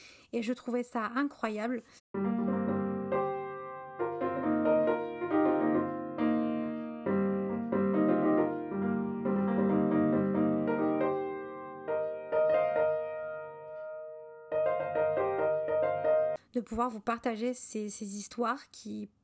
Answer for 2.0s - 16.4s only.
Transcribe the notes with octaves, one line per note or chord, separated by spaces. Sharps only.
G3
A#3
G3
C4
A#3
G3 C4
G4 C5
F4 A#4
C4 F4
C4
A#3 D#4
A#4 D#5
F4 A#4
F4
D#4 G4
C4 F4
A#3 D#4
C4 F4
A#3 D#4
G3 C4
A#3
G3 C4
A#3 D#4
C4 F4
D#4 G4
F4 A#4
G3
A#3
G3 C4
G3
A#3
G3 C4
A#3 D#4
A#3 D#4
G3 C4
A#3 D#4
A#4
D#4 G4
G4 C5
A#4 D#5
A#4 D#5
D#5
C5 F5
A#4 D#5
A#4 D#5
C5 F5
C5 F5
A#4 D#5
G4 C5
A#4 D#5
A#4 D#5
C5 F5
A#4 D#5